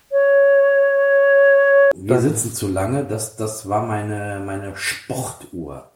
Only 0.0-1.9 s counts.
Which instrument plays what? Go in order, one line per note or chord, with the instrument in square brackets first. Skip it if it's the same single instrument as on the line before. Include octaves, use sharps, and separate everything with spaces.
[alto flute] C#5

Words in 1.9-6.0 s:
wir Danke. sitzen zu lange, das, das war meine, meine Sportuhr.